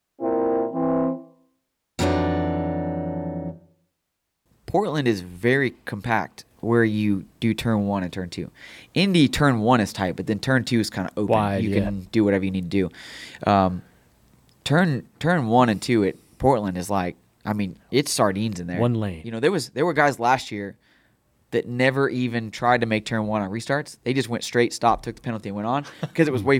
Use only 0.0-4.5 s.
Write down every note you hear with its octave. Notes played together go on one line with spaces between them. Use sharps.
A#2 C4 E4 A#4
E3 C4
F2 E3 F#3 A3 D4 D#4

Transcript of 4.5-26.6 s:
Portland is very compact where you do turn one and turn two. Indy turn one is tight, but then turn two is kind of open. Wide, you yeah. can do whatever you need to do. Um, turn turn one and two at Portland is like, I mean, it's sardines in there. One lane. You know, there was there were guys last year that never even tried to make turn one on restarts. They just went straight, stopped, took the penalty, and went on because it was way